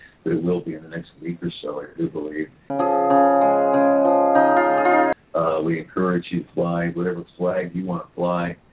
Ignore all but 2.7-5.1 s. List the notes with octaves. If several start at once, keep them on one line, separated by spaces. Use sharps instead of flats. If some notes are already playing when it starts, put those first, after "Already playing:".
Already playing: C#3
F3 G#4
C#3
G#3
C#3
F3
C#3 D#4
F4
G#3
G#4
F4
D#4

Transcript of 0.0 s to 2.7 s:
but it will be in the next week or so, I do believe.